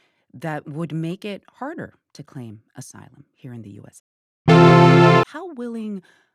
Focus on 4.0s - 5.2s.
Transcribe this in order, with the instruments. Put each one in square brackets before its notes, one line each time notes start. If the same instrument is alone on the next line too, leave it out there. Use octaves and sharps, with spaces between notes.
[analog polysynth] C3 F4 A4 [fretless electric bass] E3